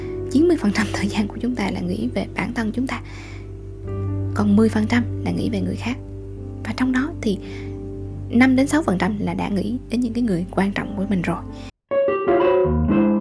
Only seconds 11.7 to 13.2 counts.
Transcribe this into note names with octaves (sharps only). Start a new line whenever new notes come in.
C#5
G4
E4 F4 G4 C#5
F#4 C5 C#5 B5
D#2
G#3 D4 E4 C5